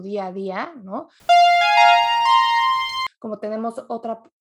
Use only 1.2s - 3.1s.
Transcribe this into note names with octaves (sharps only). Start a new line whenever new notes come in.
F5
G#5
A#5
C6
C6